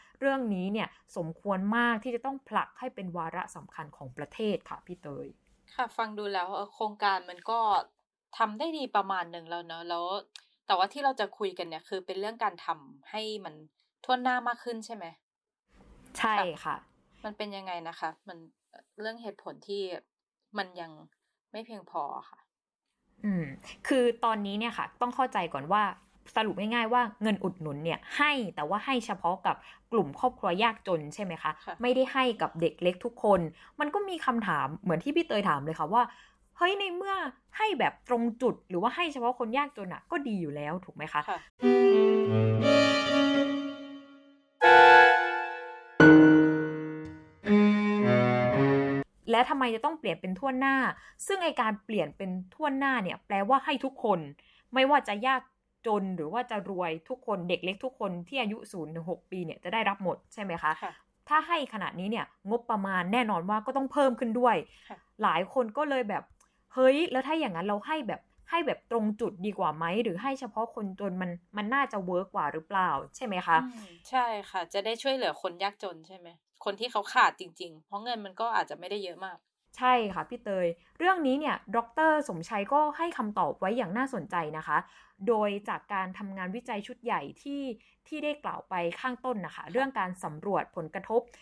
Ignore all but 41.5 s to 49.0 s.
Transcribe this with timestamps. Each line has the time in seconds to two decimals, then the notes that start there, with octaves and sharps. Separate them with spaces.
41.60 B3 G4
41.91 A3
42.28 A2
42.61 C#4 D5 D#5
43.12 C#4
44.63 F4 A#4 B4 F#5 G#5 A5
46.00 D#3 F#6
47.44 G#3
48.05 B2
48.54 C#3